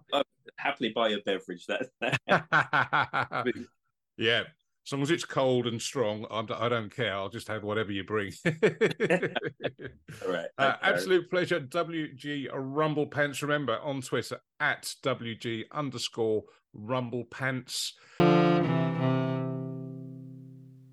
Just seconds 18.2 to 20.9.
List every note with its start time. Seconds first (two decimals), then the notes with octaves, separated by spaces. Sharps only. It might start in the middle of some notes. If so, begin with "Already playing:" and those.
Already playing: D3 F3
18.64 C3 E3
18.99 C3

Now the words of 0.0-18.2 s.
I'll happily buy a beverage. That. yeah, As long as it's cold and strong, I'm, I do not care. I'll just have whatever you bring. All right. Uh, absolute pleasure. WG Rumble Pants. Remember on Twitter at WG underscore Rumble Pants.